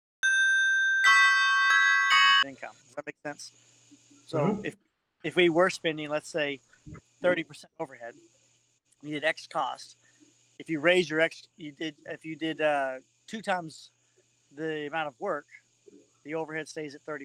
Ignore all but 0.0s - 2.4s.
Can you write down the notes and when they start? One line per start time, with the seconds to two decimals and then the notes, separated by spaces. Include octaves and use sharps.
0.23 G6
1.04 C#6 E6 G6 B6
1.70 E6 G#6
2.10 C#6 D#6 A#6 C#7 F#7